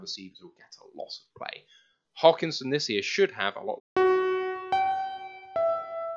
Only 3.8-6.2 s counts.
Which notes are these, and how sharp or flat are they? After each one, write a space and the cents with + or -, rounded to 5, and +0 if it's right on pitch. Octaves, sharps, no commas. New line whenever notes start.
F#4 +15
G5 -35
E5 +10